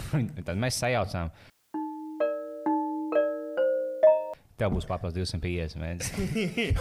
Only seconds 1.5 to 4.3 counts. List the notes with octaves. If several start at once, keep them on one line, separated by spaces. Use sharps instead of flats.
D#4
A#4 D5
D#4
A#4 D5
C5
D#5 A#5